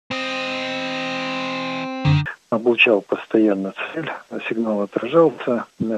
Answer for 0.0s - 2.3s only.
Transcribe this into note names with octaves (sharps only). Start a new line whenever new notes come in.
E3 C4 D#5
F#2 D3 D#3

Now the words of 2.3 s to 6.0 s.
облучал постоянно цель, сигнал отражался,